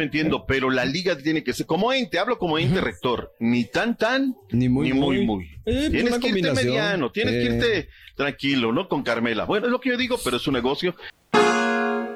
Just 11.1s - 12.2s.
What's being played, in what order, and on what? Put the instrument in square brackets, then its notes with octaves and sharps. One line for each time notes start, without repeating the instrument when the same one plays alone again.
[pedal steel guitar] A#3 C#5 F#5 [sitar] F4 G#4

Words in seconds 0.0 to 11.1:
entiendo, pero la liga tiene que ser como ente, hablo como ente rector, ni tan tan, ni muy muy. muy. Eh, tienes una que irte mediano, tienes que Eh. irte tranquilo, ¿no? Con Carmela. Bueno, es lo que yo digo, pero es un negocio